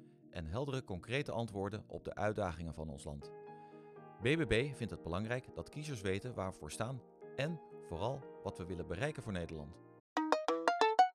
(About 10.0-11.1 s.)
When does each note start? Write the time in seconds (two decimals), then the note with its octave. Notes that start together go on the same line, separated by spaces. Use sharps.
10.17 D#4
10.32 D#5
10.48 E3
10.68 F5
10.81 A4
10.99 F#5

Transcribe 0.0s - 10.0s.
en heldere concrete antwoorden op de uitdagingen van ons land. BBB vindt het belangrijk dat kiezers weten waar we voor staan en vooral wat we willen bereiken voor Nederland.